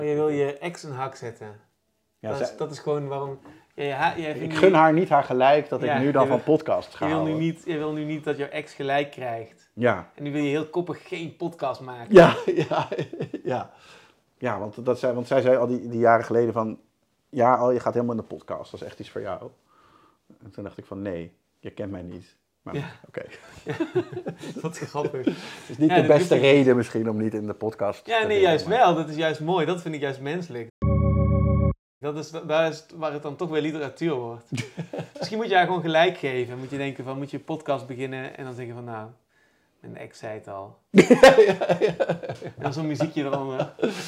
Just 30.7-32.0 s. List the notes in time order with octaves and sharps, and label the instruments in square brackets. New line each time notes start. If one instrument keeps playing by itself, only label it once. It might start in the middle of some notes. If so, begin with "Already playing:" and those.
[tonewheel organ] D#2 A2 D3 G3 C#5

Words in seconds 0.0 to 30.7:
Oh, je wil je ex een hak zetten. Ja, dat, zij- is, dat is gewoon waarom... Ja, ik nu- gun haar niet haar gelijk dat ik nu dan van podcasts ga Je wil, nu niet, je wil nu niet dat jouw ex gelijk krijgt. Ja. En nu wil je heel koppig geen podcast maken. Ja, ja, ja. Ja, want, dat zei, want zij zei al die, die jaren geleden van... Ja, al je gaat helemaal in de podcast. Dat is echt iets voor jou. En toen dacht ik van nee, je kent mij niet. Maar Ja. oké. Wat grappig. Het is niet Ja, de dat beste reden misschien om niet in de podcast Ja, te nee, willen, juist maar- wel. Dat is juist mooi. Dat vind ik juist menselijk.